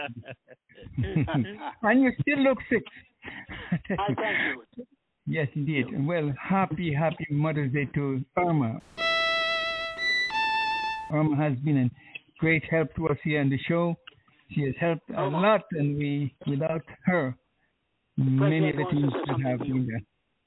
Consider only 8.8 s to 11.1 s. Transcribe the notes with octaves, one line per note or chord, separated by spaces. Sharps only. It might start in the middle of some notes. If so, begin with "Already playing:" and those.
E5
B6
A5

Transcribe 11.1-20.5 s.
Irma has been a great help to us here on the show. She has helped a oh, lot, and we, without her, many of the things would have been done.